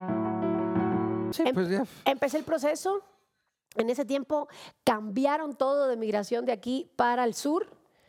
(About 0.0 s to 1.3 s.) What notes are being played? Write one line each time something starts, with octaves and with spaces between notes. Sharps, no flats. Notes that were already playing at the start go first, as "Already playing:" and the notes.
Already playing: F#3 F#4
A2 E4
F#3 F#4
F#3 E4
F#3 F#4
A2 F#4
A2
F#3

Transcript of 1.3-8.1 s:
Sí, pues ya. Empecé el proceso. En ese tiempo cambiaron todo de migración de aquí para el sur.